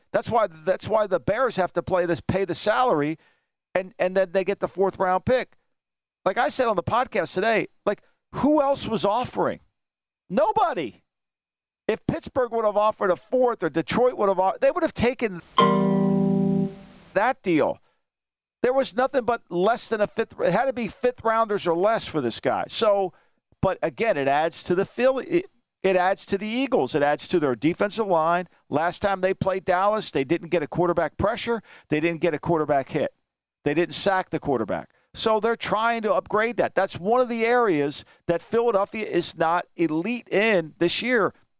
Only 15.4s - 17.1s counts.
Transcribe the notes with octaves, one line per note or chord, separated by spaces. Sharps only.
E2 G3 A#4 C6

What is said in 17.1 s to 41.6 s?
that deal. There was nothing but less than a fifth. It had to be fifth rounders or less for this guy. So, but again, it adds to the Philly. It, it adds to the Eagles. It adds to their defensive line. Last time they played Dallas, they didn't get a quarterback pressure. They didn't get a quarterback hit. They didn't sack the quarterback. So they're trying to upgrade that. That's one of the areas that Philadelphia is not elite in this year.